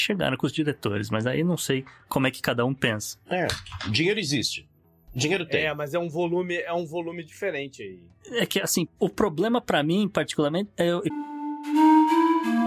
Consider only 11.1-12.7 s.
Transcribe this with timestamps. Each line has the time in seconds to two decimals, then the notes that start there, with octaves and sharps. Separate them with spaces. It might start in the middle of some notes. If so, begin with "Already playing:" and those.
Already playing: D4
11.64 D4
11.74 D#4
12.09 E4
12.43 A#3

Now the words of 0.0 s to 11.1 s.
chegaram com os diretores, mas aí não sei como é que cada um pensa. É, dinheiro existe. Dinheiro tem. É, mas é um volume, é um volume diferente aí. É que, assim, o problema pra mim, particularmente, é,